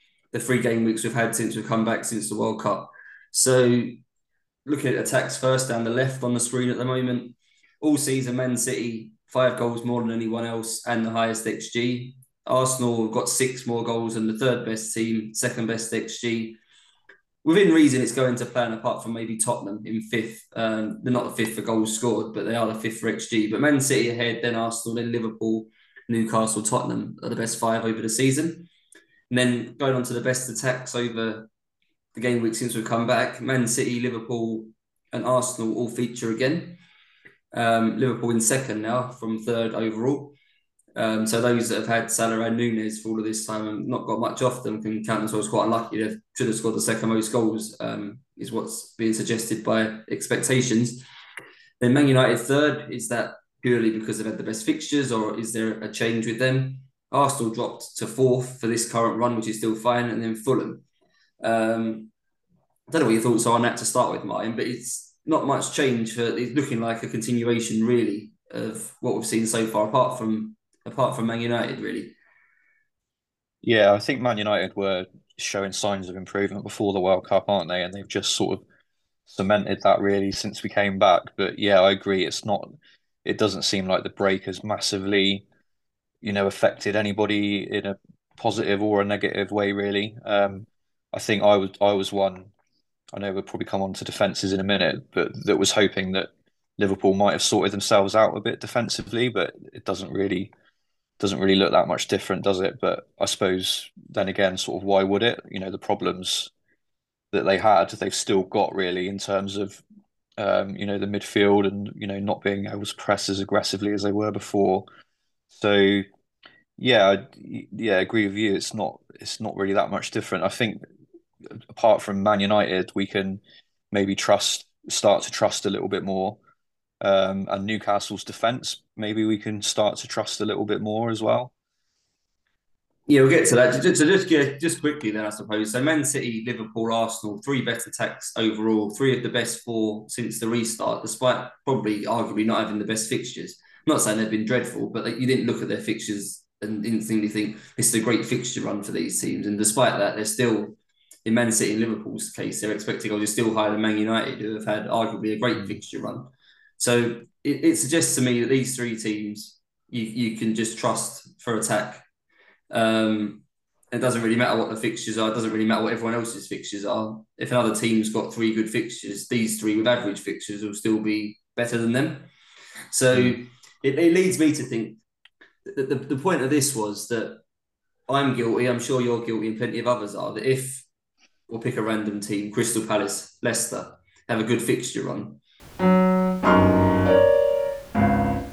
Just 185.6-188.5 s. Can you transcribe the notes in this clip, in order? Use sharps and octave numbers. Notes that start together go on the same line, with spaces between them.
F#3
G1 F#2 D#4 C6 C#6 F6
A#4 C#5 D5
G#1 C#2